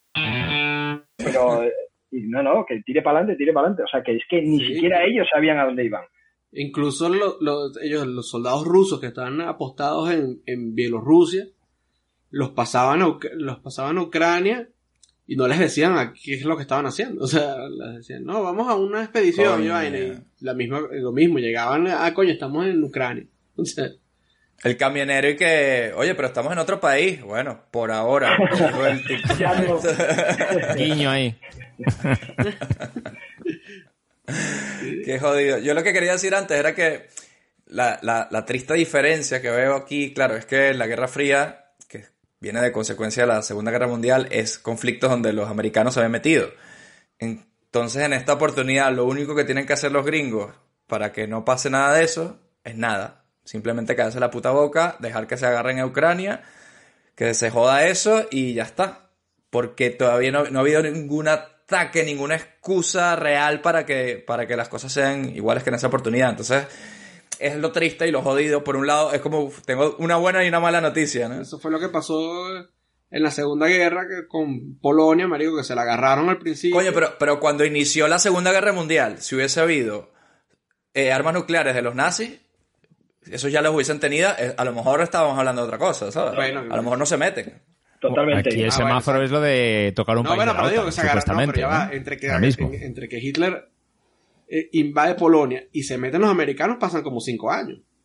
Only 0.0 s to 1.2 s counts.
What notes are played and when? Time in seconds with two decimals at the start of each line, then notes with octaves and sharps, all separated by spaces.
0.16 D#3
0.24 A2
0.32 B2
0.40 E2
0.48 D3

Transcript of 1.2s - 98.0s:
Pero, eh, y no, no, que tire para adelante, tire para adelante. O sea, que es que ni Sí. siquiera ellos sabían a dónde iban. Incluso lo- lo- ellos, los soldados rusos que estaban apostados en, en Bielorrusia, los pasaban, a, los pasaban a Ucrania y no les decían a qué es lo que estaban haciendo. O sea, les decían, no, vamos a una expedición. Y vaina, y la misma, lo mismo, llegaban, ah, coño, estamos en Ucrania. O sea, El camionero y que, oye, pero estamos en otro país. Bueno, por ahora. Guiño ahí. Qué jodido. Yo lo que quería decir antes era que la, la, la triste diferencia que veo aquí, claro, es que la Guerra Fría, que viene de consecuencia de la Segunda Guerra Mundial, es conflictos donde los americanos se habían metido. Entonces, en esta oportunidad, lo único que tienen que hacer los gringos para que no pase nada de eso es nada. Simplemente callarse la puta boca, dejar que se agarren a Ucrania, que se joda eso y ya está. Porque todavía no, no ha habido ningún ataque, ninguna excusa real para que, para que las cosas sean iguales que en esa oportunidad. Entonces, es lo triste y lo jodido. Por un lado, es como, tengo una buena y una mala noticia, ¿no? eso fue lo que pasó en la Segunda Guerra que con Polonia, marico, que se la agarraron al principio. Coño, pero, pero cuando inició la Segunda Guerra Mundial, si hubiese habido eh, armas nucleares de los nazis, eso ya los hubiesen tenido, eh, a lo mejor estábamos hablando de otra cosa, ¿sabes? Bueno, a lo mejor no se meten. Totalmente. Aquí el Ah, bueno, semáforo es lo de tocar un No, país bueno, de la pero digo que se agarraron, no, supuestamente. pero ya va, ¿no? entre que, mismo. entre que Hitler eh, invade Polonia y se meten los americanos pasan como cinco años.